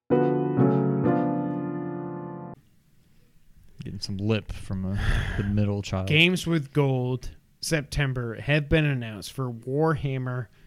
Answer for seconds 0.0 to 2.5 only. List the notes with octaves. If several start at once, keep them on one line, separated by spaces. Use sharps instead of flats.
D3 F3 B3 F#4 B4
C#3 F#3 A3 C#4
F3 B3 D4 F4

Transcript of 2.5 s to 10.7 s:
Getting some lip from a, the middle child. Games with Gold September have been announced for Warhammer,